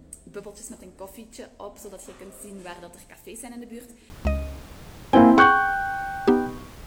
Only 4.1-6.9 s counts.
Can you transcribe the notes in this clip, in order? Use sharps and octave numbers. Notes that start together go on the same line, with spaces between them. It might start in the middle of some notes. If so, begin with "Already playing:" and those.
C#2 D#5
A#3 C4 E4 C5 G5 G#5
G#4 F#5 G5 C#6 F#6 G6
B3 D#4 G4